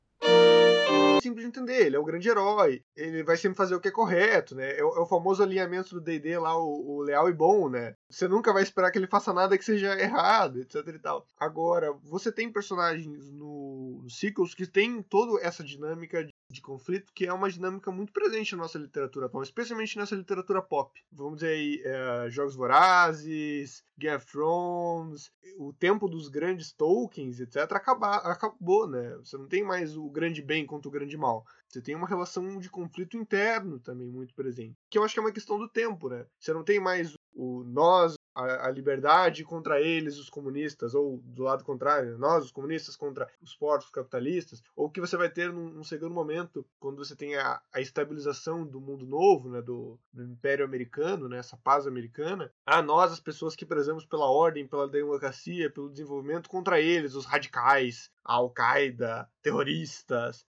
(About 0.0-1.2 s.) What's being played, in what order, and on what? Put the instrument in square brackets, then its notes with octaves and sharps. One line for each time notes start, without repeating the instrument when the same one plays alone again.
[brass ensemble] F3 A#3 D#4 A#4 [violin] D5
[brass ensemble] D#3 G3 D4 G4 [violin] C5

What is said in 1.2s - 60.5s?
simples de entender, ele é o grande herói, ele vai sempre fazer o que é correto, né? É o, é o famoso alinhamento do D&D lá, o, o, leal e bom, né? Você nunca vai esperar que ele faça nada que seja errado, etc e tal. Agora, você tem personagens no, no Sequels que tem toda essa dinâmica de conflito, que é uma dinâmica muito presente na nossa literatura atual, especialmente nessa literatura pop. Vamos dizer aí, é, Jogos Vorazes, Game of Thrones, o tempo dos grandes Tolkiens, etc., acabar, acabou, né? Você não tem mais o grande bem contra o grande mal. Você tem uma relação de conflito interno também muito presente. Que eu acho que é uma questão do tempo, né? Você não tem mais o nós a, liberdade contra eles, os comunistas, ou do lado contrário, nós, os comunistas, contra os povos capitalistas, ou que você vai ter num, num segundo momento, quando você tem a, a estabilização do mundo novo, né, do, do, Império Americano, né, essa paz americana, a nós, as pessoas que prezamos pela ordem, pela democracia, pelo desenvolvimento, contra eles, os radicais, Al-Qaeda, terroristas.